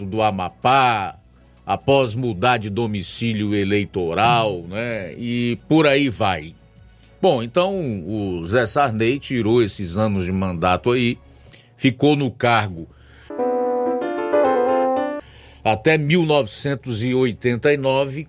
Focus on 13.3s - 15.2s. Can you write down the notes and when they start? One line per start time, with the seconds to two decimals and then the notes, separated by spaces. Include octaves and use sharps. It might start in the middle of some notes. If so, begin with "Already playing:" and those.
Already playing: D4 E4 G#4
13.39 B3 C4
13.63 D4
13.86 C4 E4
14.01 D4 F4
14.18 F4 A4
14.32 D4 G#4 B4
14.44 C4 A4 C5
14.55 B3
14.67 C4 F4 A4
14.96 D4